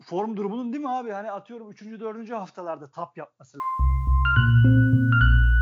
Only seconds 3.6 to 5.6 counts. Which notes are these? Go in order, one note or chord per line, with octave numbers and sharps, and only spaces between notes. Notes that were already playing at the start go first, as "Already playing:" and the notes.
Already playing: C6
C2
C2
F6
A#2 F#6
C4
A#2
F6
A#1 F#6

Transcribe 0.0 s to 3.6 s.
form durumunun değil mi abi? Hani atıyorum 3. 4. haftalarda tap yapması